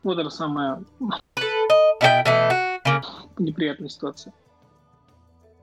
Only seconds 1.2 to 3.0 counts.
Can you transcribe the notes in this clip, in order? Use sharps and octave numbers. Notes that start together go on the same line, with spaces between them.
A4 B4
D#5
B2 E4 F#4 G5
B2 E3 A3
F#4
C#3 A#3